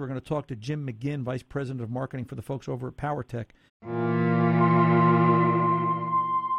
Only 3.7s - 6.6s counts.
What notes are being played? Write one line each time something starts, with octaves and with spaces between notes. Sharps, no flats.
A#2 E3
C6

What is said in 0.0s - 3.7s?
We're going to talk to Jim McGinn, Vice President of Marketing for the folks over at PowerTeq.